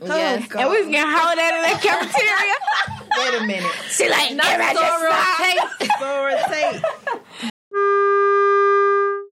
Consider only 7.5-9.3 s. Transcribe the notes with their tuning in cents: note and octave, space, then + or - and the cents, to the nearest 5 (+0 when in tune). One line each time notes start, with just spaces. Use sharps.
G4 +40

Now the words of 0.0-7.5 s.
Oh, yes. God. And we was getting hollered that in that cafeteria. Wait a minute. she like, everybody just stop. Soror Tate.